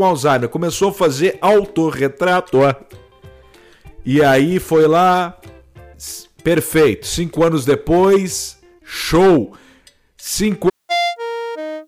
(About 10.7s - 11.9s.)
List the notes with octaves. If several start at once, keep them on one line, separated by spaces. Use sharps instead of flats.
F5
A#4
D#4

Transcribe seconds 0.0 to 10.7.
Alzheimer. Começou a fazer autorretrato. ó. E aí foi lá, perfeito. Cinco anos depois, show. Cinco